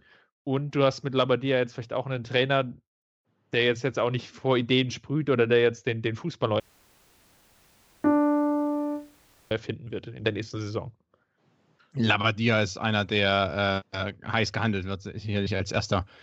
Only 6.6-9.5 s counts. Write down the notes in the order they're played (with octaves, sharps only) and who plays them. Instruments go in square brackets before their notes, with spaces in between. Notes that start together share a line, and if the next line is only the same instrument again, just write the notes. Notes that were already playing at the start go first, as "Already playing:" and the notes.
[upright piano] D4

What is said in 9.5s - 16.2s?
erfinden wird in der nächsten Saison. Labadia ist einer, der äh, heiß gehandelt wird, sicherlich als erster